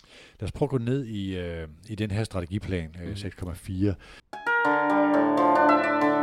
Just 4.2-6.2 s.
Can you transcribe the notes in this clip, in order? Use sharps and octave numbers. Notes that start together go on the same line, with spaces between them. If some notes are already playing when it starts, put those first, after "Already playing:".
G#5
A#4
D3
G3
A2
F3
D4
E5
D5
D3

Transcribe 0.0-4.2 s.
Lad os prøve at gå ned i, øh, i den her strategiplan, øh, 6,4.